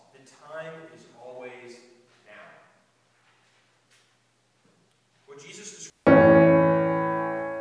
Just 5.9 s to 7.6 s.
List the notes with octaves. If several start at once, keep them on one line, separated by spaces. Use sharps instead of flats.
A2 E3 C#4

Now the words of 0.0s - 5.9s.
The time is always now. What Jesus